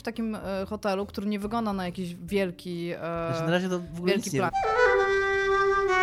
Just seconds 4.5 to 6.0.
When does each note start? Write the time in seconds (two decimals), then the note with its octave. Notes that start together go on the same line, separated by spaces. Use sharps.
4.53 G5
4.64 A4
4.76 B4
4.86 G4
4.97 G4
5.87 F#4